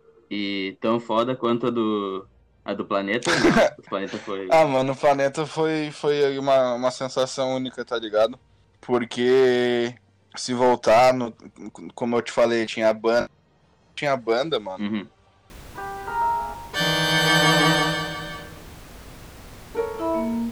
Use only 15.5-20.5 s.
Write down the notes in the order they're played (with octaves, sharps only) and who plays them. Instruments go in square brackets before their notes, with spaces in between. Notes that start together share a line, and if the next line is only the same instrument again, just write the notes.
[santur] G4 B4
G#4 A#4 A#5
E5
A#3
[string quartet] D#3 E3 D5 F#5 G6
[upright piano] A4 A#4 C#5
[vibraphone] E4 E5 B5
A#3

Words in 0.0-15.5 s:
E tão foda quanto a do. A do planeta? Não, o planeta foi. Ah, mano, o planeta foi, foi uma, uma sensação única, tá ligado? Porque se voltar, no, como eu te falei, tinha a banda. Tinha banda, mano. Uhum.